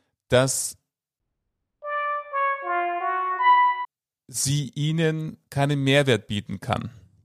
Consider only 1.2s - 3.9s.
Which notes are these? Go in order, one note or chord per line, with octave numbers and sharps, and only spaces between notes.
D5
C#5
F4
F#4
B5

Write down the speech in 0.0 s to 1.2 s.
dass